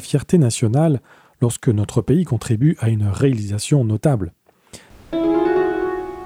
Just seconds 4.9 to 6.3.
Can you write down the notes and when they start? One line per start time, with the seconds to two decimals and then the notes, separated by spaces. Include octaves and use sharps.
5.13 E4
5.23 G#4
5.34 F4
5.45 F#4
5.56 F#4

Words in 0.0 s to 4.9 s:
fierté nationale lorsque notre pays contribue à une réalisation notable.